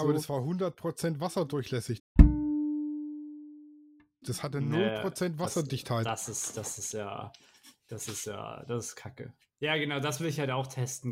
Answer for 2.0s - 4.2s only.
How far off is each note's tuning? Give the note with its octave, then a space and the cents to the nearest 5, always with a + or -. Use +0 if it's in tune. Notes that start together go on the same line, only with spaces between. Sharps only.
D4 +25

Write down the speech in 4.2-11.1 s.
Das hatte 0% Wasserdichtheit. Das, das ist, das ist ja, das ist ja, das ist kacke. Ja, genau, das will ich halt auch testen.